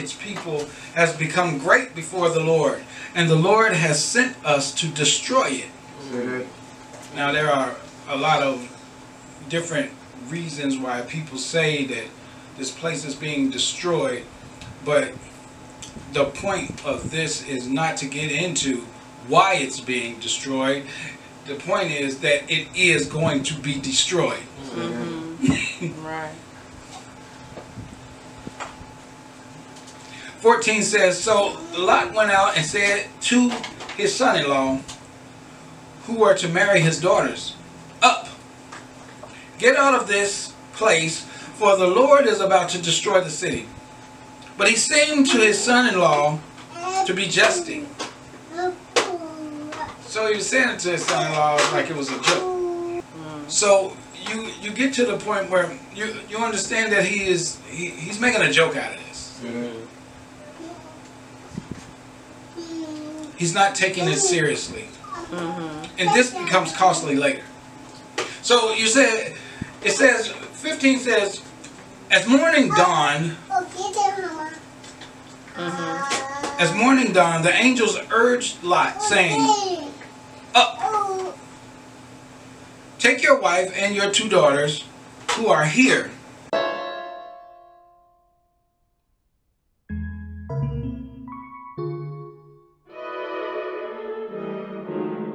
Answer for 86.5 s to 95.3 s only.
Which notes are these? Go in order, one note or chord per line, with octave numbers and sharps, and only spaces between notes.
F4 C#5 E5
E2 G#3 G#6
C#3 A#4 E5 B5
C2 A#2 A#3
C4
B5 C#6
D3 F4 G#4 C#6
E4 F#4 A4 B4 D5 D#5
A#3 G#4 A4
E3 G3 A3 A4 D#5
D#3 F3 F#3 G#3 A3 G#4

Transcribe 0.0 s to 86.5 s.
its people has become great before the Lord, and the Lord has sent us to destroy it. Say that. Now, there are a lot of different reasons why people say that this place is being destroyed, but the point of this is not to get into why it's being destroyed. The point is that it is going to be destroyed. That. Mm-hmm. Right. 14 says, So Lot went out and said to his son in law, who were to marry his daughters, Up, get out of this place, for the Lord is about to destroy the city. But he seemed to his son in law to be jesting. So he was saying it to his son in law like it was a joke. So you you get to the point where you you understand that he is he, he's making a joke out of this. That. He's not taking it seriously. Mm-hmm. And this becomes costly later. So you said, it says, 15 says, as morning dawned, mm-hmm. as morning dawned, the angels urged Lot, saying, Up, take your wife and your two daughters who are here,